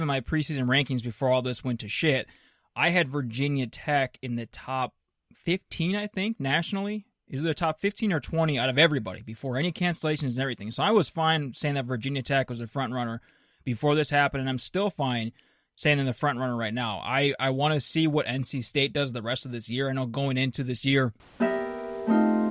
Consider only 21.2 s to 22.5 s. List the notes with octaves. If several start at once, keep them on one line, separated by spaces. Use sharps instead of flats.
B3 G4 A#4 E5
A3 C4 D#4 F4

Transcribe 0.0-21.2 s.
in my preseason rankings before all this went to shit, I had Virginia Tech in the top 15, I think, nationally. Is it the top 15 or 20 out of everybody before any cancellations and everything. So I was fine saying that Virginia Tech was the front runner before this happened, and I'm still fine saying they're the front runner right now. I, I want to see what NC State does the rest of this year. I know going into this year,